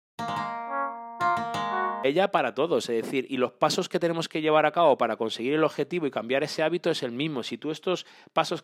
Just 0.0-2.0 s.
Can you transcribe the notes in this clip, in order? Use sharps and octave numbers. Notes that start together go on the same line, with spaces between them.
A#3
G#3
A#3
C#4
A#3 F4
A#3
G#3
F#4